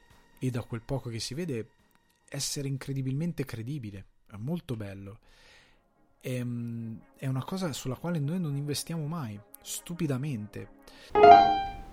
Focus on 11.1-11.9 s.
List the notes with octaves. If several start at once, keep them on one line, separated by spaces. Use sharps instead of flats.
G#4
F5
G5